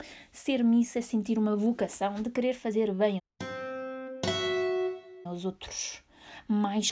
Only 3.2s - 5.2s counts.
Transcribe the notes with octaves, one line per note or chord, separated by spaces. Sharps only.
C4
F#4 E5